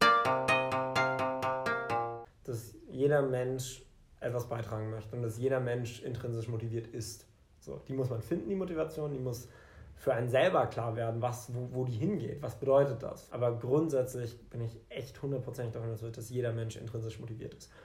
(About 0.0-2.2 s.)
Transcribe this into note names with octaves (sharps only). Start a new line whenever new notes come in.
A#3 D5
C3
C3 D#5
C3
C3 F5
C3
C3
A#3
A#2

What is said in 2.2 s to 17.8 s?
dass jeder Mensch etwas beitragen möchte und dass jeder Mensch intrinsisch motiviert ist. So, die muss man finden, die Motivation, die muss für einen selber klar werden, was, wo, wo die hingeht, was bedeutet das. Aber grundsätzlich bin ich echt hundertprozentig davon überzeugt, dass jeder Mensch intrinsisch motiviert ist.